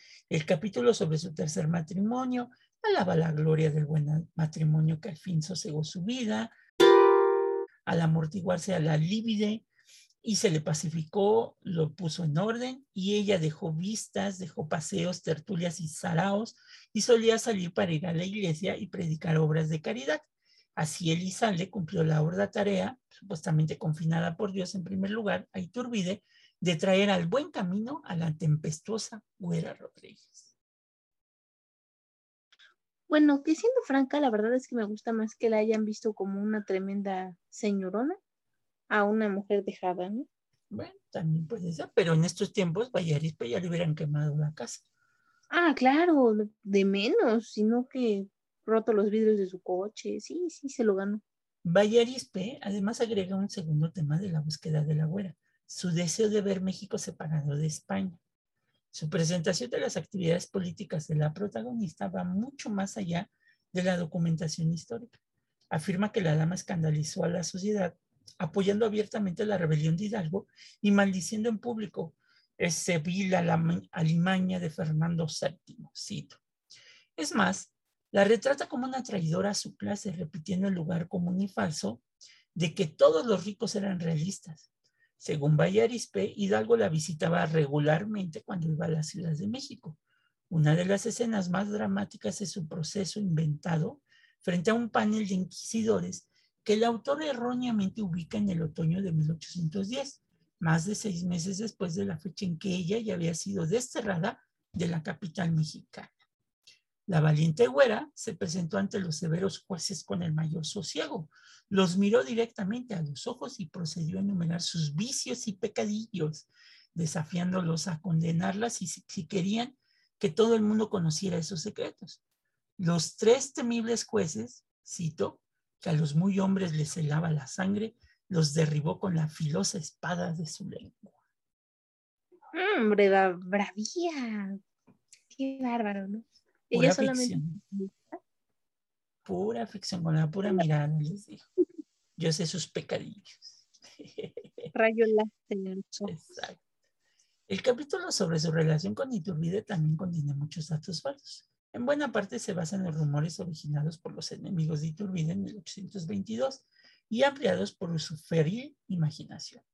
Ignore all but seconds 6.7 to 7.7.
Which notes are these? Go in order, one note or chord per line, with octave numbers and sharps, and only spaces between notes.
F4 G4 A#4 B4